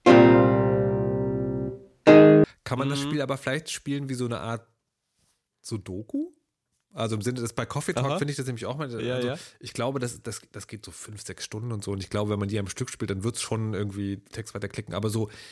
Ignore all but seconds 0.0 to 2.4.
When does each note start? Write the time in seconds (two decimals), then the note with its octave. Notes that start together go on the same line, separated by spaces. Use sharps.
0.06 C2 A#2 G3 C4 F4
2.07 D#3 G#3 D#4 G#4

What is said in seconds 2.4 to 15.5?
Kann man mhm. das Spiel aber vielleicht spielen wie so eine Art Sudoku? Also im Sinne des bei Coffee Talk finde ich das nämlich auch mal. Ja, also ja. Ich glaube, das, das, das geht so fünf, sechs Stunden und so. Und ich glaube, wenn man die am Stück spielt, dann wird es schon irgendwie Text weiterklicken. Aber so